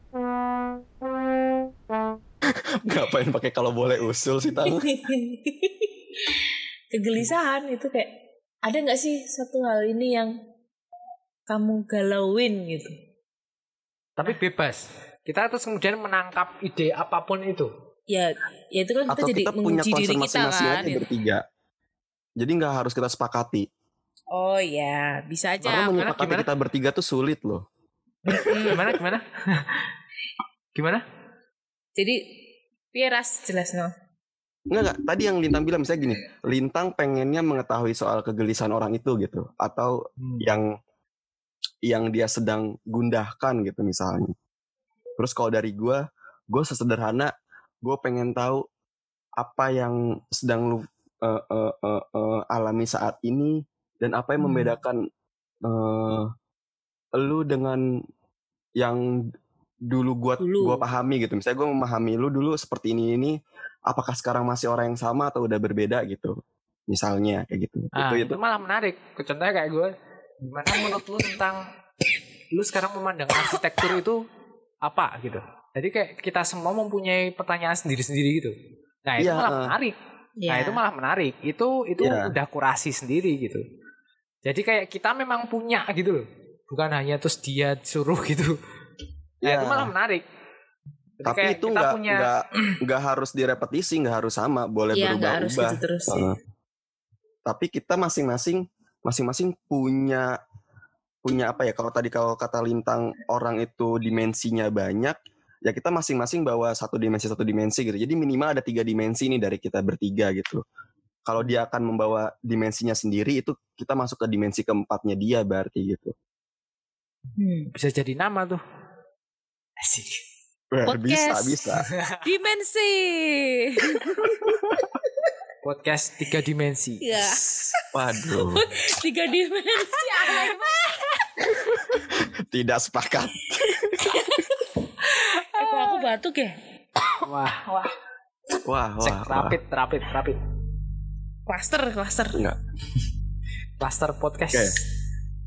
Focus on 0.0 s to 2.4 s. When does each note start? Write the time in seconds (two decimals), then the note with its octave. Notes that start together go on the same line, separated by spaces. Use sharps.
0.14 B3
1.02 C4
1.90 A3